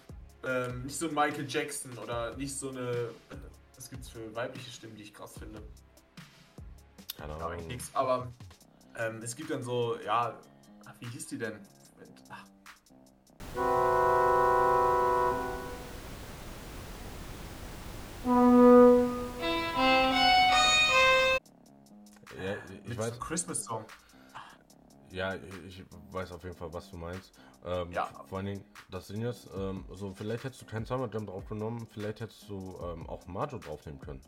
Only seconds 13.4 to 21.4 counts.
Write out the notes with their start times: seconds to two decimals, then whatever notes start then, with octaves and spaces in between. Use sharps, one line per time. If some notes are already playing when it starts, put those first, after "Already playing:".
13.56 C3 C4 F#4 B4
18.26 B3
19.40 E4
19.76 C4
20.12 F#5
20.51 D#5
20.91 C5